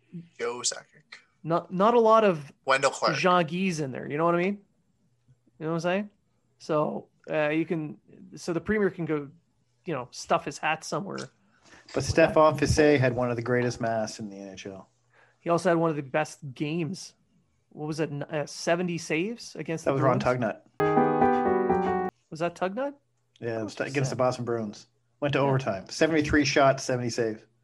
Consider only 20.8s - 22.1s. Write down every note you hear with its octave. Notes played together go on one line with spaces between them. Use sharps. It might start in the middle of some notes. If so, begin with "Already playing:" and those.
Already playing: D#3 G#4
B3 G4
B3 G4
G3 F#4
F#3 G4
F#4